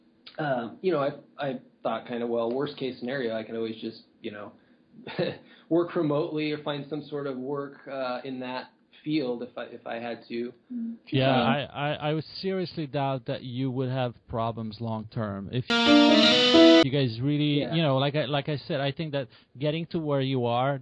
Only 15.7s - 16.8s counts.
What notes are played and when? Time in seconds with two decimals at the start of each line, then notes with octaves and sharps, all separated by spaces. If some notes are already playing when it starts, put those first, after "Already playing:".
Already playing: A#3
15.86 D4
16.08 D#4
16.14 A3
16.23 A#3
16.32 B3
16.54 E4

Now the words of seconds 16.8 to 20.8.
you guys really, Yeah. you know, like I like I said, I think that getting to where you are